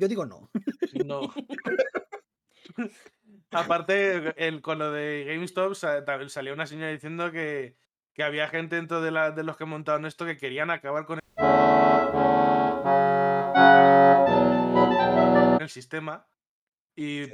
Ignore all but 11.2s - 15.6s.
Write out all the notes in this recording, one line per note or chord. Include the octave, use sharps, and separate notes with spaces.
E2 D3 A3 C#4 E5
E2 D3 A3 C#4
C#3 F#3 C#4
C#3 F#3 C#4 F#5
E2 B2 F#3 A5
A5
B5
A5
E2 B2 F#3 G5
E5
D5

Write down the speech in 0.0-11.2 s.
Yo digo no. No. Aparte, el, con lo de GameStop sa- ta- salió una señora diciendo que, que había gente dentro de, la- de los que montaron esto que querían acabar con